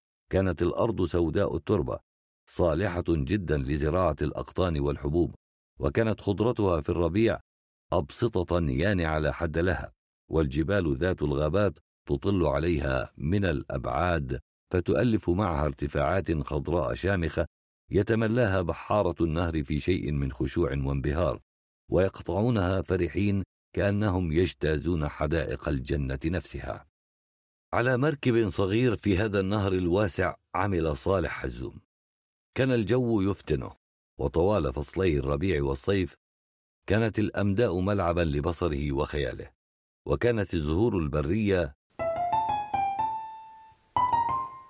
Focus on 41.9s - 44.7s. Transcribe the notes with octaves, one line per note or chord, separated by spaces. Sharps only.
E5
F5
A5
G#5
G5
A5
B5
A#5
C6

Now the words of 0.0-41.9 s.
كانت الأرض سوداء التربة صالحة جدا لزراعة الأقطان والحبوب. وكانت خضرتها في الربيع أبسطة يانعة لا حد لها والجبال ذات الغابات تطل عليها من الأبعاد فتؤلف معها ارتفاعات خضراء شامخة يتملاها بحارة النهر في شيء من خشوع وانبهار ويقطعونها فرحين كأنهم يجتازون حدائق الجنة نفسها. على مركب صغير في هذا النهر الواسع عمل صالح حزوم كان الجو يفتنه. وطوال فصلي الربيع والصيف كانت الأمداء ملعبا لبصره وخياله وكانت الزهور البرية